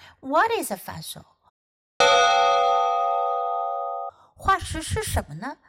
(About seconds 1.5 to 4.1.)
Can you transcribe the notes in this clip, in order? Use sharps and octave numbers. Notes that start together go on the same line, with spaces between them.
B4 C#5 F5 G5 A5 D#6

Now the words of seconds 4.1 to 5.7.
化石是什么呢？